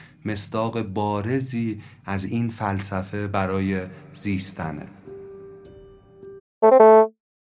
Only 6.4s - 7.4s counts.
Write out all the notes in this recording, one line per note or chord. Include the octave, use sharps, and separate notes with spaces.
A3
C4
A3